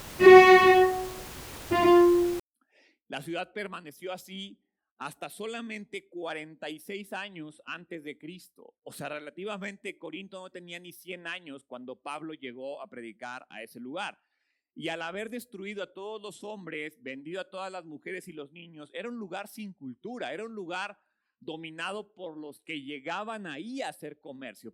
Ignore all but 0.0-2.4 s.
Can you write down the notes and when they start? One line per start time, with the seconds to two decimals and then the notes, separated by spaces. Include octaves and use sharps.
0.21 F#4
1.71 F4